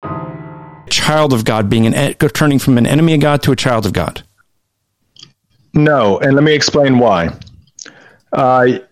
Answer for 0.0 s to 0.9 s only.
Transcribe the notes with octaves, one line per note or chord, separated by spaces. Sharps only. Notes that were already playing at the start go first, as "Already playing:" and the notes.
A1 D2 G#2 C3 G#3 D#6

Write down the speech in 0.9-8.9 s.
child of God, being an turning from an enemy of God to a child of God? No, and let me explain why. Uh,